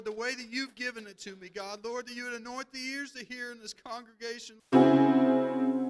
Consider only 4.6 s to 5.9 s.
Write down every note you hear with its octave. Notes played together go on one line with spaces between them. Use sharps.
C#3 C4 E4 F#4 G#4